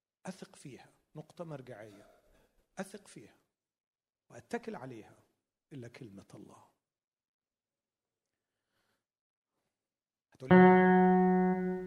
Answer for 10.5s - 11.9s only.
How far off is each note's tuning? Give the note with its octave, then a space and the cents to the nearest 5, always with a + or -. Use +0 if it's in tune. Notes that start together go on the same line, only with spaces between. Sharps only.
F#3 -10